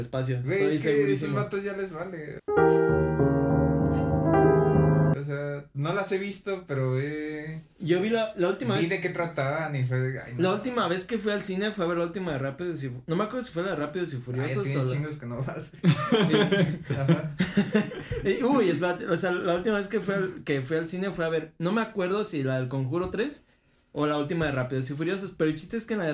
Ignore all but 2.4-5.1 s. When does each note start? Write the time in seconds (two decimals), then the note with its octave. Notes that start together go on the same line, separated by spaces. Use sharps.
2.48 G#4
2.57 E3 G4 A#4
2.89 D#2
3.19 C#3
3.50 D#2
3.81 G#1
4.12 G#1
4.25 E4
4.33 G4
4.43 E3 E4 G#4
4.75 G#1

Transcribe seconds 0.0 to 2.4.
espacio. Güey, Estoy es que esos segurísimo. vatos ya les vale.